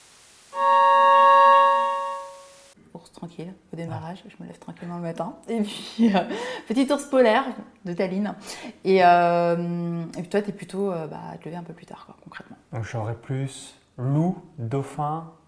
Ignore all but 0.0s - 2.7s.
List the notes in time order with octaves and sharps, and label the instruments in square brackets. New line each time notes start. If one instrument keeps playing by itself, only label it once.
[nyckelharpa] C#5 A#5